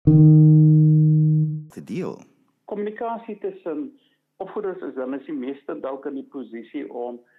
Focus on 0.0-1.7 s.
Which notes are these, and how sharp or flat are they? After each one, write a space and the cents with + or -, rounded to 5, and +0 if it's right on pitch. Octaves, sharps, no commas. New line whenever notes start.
D#3 -10